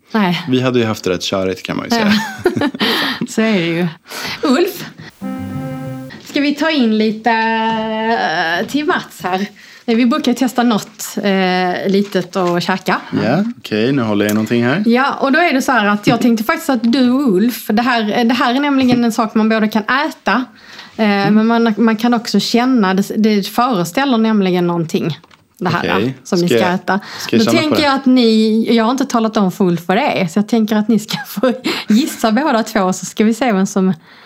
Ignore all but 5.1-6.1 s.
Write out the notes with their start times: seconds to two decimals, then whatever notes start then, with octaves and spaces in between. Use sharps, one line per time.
5.22 G3 C4
5.38 G2
5.54 D3 C4
5.71 D3
5.86 C3